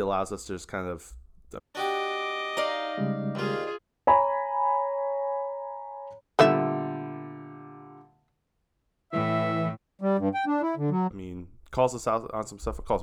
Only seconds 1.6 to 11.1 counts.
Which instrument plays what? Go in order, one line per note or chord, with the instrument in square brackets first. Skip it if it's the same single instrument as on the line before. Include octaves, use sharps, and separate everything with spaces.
[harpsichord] D4 F#4 G4 [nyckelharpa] D#5 D6
[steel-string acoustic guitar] D#4 D5 F5 [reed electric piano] A#5
[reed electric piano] C#3 G3 G#3
[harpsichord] D#2 A#3 [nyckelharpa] F4 G#4
[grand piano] C#5 G#5 A#5 B5
[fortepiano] A#2 D3 G3 [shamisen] A3 B3 E5
[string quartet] A2 [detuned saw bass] E3 [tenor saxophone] E5
[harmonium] G3
G2
G5
D4
E4
D3
F#3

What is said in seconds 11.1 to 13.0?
mean, calls us out on some stuff. It calls